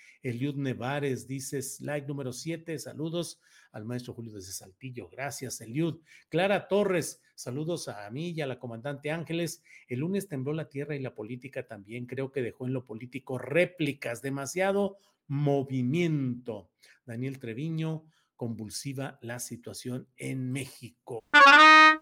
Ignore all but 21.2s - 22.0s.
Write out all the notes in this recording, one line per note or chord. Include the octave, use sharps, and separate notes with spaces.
D4
C#5
C#4
D4
D#4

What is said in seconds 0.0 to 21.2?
Eliud Nevares dice, like número 7, saludos al maestro Julio desde Saltillo. Gracias, Eliud. Clara Torres, saludos a mí y a la comandante Ángeles. El lunes tembló la tierra y la política también. Creo que dejó en lo político réplicas, demasiado movimiento. Daniel Treviño, convulsiva la situación en México.